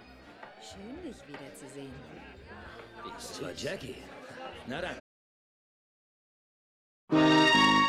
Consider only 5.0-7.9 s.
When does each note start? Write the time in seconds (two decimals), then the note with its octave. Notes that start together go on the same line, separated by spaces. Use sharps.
7.12 C3 D#3 D#4 A#5
7.53 G#1 C#5 C#6